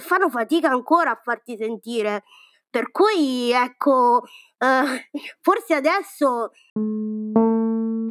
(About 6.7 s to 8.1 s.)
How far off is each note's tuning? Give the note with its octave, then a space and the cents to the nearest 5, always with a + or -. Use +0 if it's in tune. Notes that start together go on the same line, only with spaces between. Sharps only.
A3 -40
A3 +40